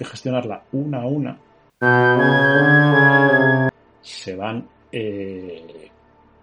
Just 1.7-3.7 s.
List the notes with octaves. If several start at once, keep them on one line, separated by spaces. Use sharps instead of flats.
B2 G6
C#3 G#6
G6
D3 G#6
C#3
C3